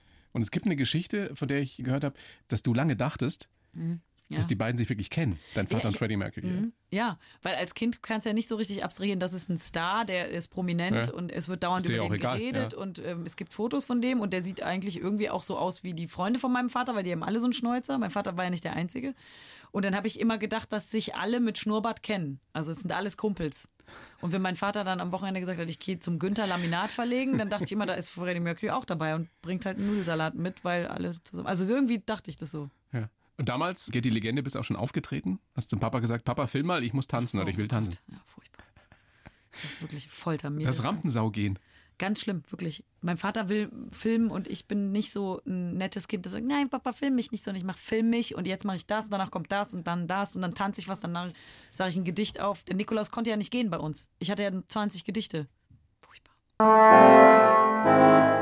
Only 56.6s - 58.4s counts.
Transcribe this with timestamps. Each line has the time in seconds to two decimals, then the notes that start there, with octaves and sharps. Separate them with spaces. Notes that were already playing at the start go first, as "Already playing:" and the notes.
Already playing: A3
56.90 A#2 G3 C4 F4
57.84 G#2 D#3 G#3 C4 E4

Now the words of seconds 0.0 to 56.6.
Und es gibt eine Geschichte, von der ich gehört habe, dass du lange dachtest, ja. dass die beiden sich wirklich kennen. Dein Vater Ja, und ich- Freddie Mercury. Mhm. Ja, weil als Kind kannst du ja nicht so richtig abstrahieren, das ist ein Star, der ist prominent Ja. und es wird dauernd über den egal, geredet und ähm, es gibt Fotos von dem und der sieht eigentlich irgendwie auch so aus wie die Freunde von meinem Vater, weil die haben alle so einen Schnäuzer. Mein Vater war ja nicht der Einzige. Und dann habe ich immer gedacht, dass sich alle mit Schnurrbart kennen. Also es sind alles Kumpels. Und wenn mein Vater dann am Wochenende gesagt hat, ich gehe zum Günther Laminat verlegen, dann dachte ich immer, da ist Freddie Mercury auch dabei und bringt halt einen Nudelsalat mit, weil alle zusammen. Also irgendwie dachte ich das so. Ja. Und damals, geht die Legende, bist auch schon aufgetreten? Hast zum Papa gesagt, Papa, film mal, ich muss tanzen So, oder ich will tanzen. Gott, Ja, furchtbar. Das ist wirklich Folter mir. Das Rampensau gehen. Ganz schlimm, wirklich. Mein Vater will filmen und ich bin nicht so ein nettes Kind, das sagt, nein, Papa, film mich nicht, sondern ich mach film mich und jetzt mache ich das, danach kommt das und dann das und dann tanze ich was, danach sage ich ein Gedicht auf. Der Nikolaus konnte ja nicht gehen bei uns. Ich hatte ja 20 Gedichte. Furchtbar.